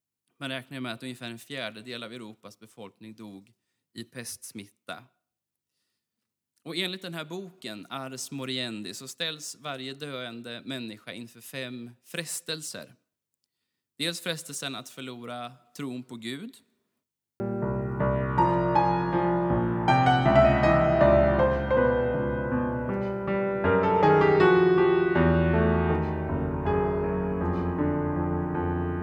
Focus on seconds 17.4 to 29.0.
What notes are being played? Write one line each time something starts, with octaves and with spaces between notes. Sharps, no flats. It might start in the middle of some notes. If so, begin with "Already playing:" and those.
Already playing: A#2 G3
C2
C2
F3 A#5
F3 G#5
F3
A#1
C3 G5
F#5
C#2 E5
E5
D#5
E3 D#5
C#2 D5
C#2 C5
C5
B2 B4
C#2
B2
G3
G3
F#2 A#4
A4
D#3 G#4
G4
F3 F#4
F3 G4
E2
A3
D#3
F#1
F#2 G#4
F#3
F2
D3
F2
F2